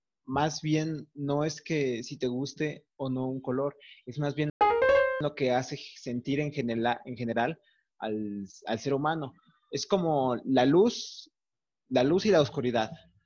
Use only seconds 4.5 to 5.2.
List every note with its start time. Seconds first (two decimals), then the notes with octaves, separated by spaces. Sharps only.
4.61 G#4
4.70 A#4
4.82 C5
4.89 C#5
4.95 C5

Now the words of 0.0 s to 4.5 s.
más bien no es que si te guste o no un color, es más bien